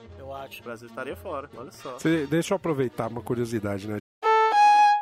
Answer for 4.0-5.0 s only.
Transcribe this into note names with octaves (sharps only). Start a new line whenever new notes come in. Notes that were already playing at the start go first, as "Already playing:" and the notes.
A4
G#5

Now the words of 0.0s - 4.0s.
eu acho. O Brasil estaria fora, olha só. Cê- deixa eu aproveitar uma curiosidade, né?